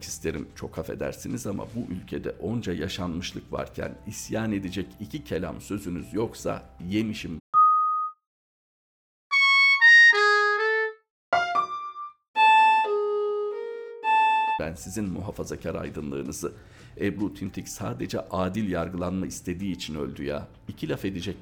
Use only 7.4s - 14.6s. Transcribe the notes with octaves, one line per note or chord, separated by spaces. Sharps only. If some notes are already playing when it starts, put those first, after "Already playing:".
D#6
C#6
A#5
G#4
A4
F5
D6
A5
G#4
A#4
A5